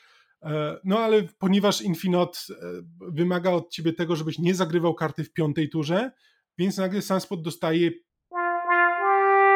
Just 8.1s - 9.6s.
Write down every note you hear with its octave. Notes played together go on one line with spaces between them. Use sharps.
F4
F4
G4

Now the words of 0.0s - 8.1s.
E, no ale ponieważ Infinot e, wymaga od ciebie tego, żebyś nie zagrywał karty w piątej turze, więc nagle Sunspot dostaje